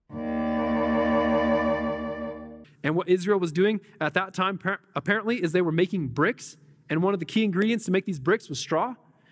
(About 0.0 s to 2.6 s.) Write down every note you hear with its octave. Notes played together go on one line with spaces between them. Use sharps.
D#2 D5